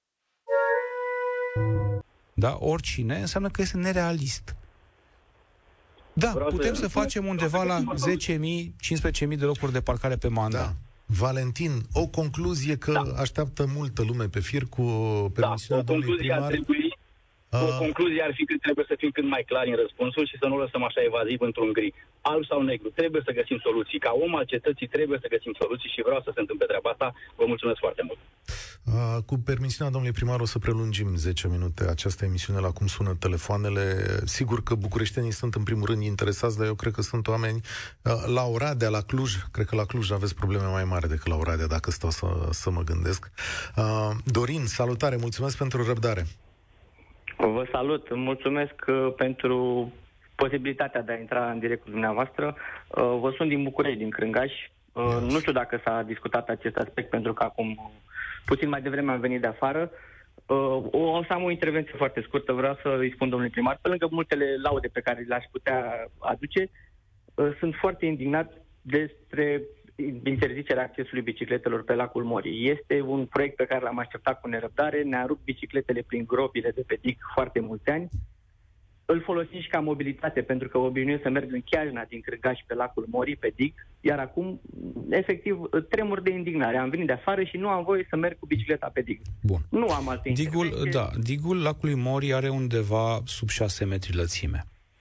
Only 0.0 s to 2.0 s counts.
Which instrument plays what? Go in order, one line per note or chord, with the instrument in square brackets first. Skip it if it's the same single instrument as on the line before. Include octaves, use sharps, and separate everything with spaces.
[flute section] A#4 C#5 A#5
B4
[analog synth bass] A2
G#2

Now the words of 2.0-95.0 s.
da? oricine, înseamnă că este nerealist. Da, Vreau putem să, să facem undeva la 10.000, 15.000 de locuri de parcare pe mandat. Da. Valentin, o concluzie că da. așteaptă multă lume pe fir cu permisiunea da, domnului primar. Ar trebui o ah. concluzie ar fi că trebuie să fim cât mai clari în răspunsul și să nu lăsăm așa evaziv într-un gri. Alb sau negru. Trebuie să găsim soluții. Ca om al cetății trebuie să găsim soluții și vreau să se întâmple treaba asta. Vă mulțumesc foarte mult. Uh, cu permisiunea domnului primar o să prelungim 10 minute această emisiune la cum sună telefoanele. Sigur că bucureștenii sunt în primul rând interesați, dar eu cred că sunt oameni uh, la Oradea, la Cluj, cred că la Cluj aveți probleme mai mari decât la Oradea, dacă stau să, să mă gândesc. Uh, Dorin, salutare, mulțumesc pentru răbdare. Vă salut, mulțumesc uh, pentru posibilitatea de a intra în direct cu dumneavoastră. Uh, vă sunt din București, din Crângaș. Uh, nu știu dacă s-a discutat acest aspect, pentru că acum puțin mai devreme am venit de afară. O să am o intervenție foarte scurtă, vreau să îi spun domnului primar. Pe lângă multele laude pe care le-aș putea aduce, sunt foarte indignat despre interzicerea accesului bicicletelor pe lacul Mori. Este un proiect pe care l-am așteptat cu nerăbdare, ne-a rupt bicicletele prin gropile de pe dig foarte mulți ani. Îl folosim și ca mobilitate, pentru că obișnuiesc să merg în Chiajna din Crâgaș pe lacul Mori, pe dig, iar acum, efectiv, tremur de indignare. Am venit de afară și nu am voie să merg cu bicicleta pe dig. Bun. Nu am alte digul, Da, digul lacului Mori are undeva sub 6 metri lățime.